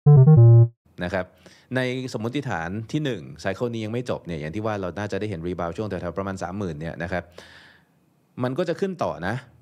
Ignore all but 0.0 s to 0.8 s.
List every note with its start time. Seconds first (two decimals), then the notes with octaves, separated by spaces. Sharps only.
0.06 D3
0.16 C3
0.26 D#3
0.37 A#2